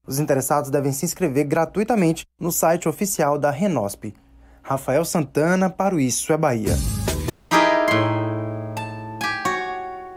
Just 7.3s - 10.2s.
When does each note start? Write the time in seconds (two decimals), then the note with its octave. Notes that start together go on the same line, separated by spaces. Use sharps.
7.51 D#4 E4 G4 G#4 A#4 D#5
7.88 A2 C6
8.77 A5
9.21 G4 G#5
9.45 F#4 C#5